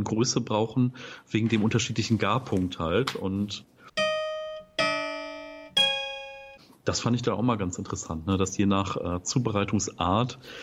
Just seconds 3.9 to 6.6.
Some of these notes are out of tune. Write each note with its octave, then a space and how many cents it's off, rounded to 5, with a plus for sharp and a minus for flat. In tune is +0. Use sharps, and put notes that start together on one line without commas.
D#5 +0 D6 +25
D4 +0 D#5 +40
C#5 -30 G#5 -15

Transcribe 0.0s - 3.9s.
Größe brauchen, wegen dem unterschiedlichen Garpunkt halt. Und